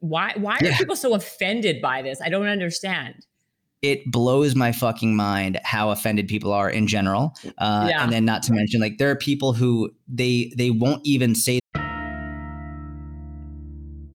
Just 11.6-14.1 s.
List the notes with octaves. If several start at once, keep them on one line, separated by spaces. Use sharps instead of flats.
D2 D3 E3 E5 F5 A#5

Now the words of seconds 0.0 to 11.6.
Why, why are Yeah. people so offended by this? I don't understand. it blows my fucking mind how offended people are in general uh, Yeah. and then not to mention like there are people who they they won't even say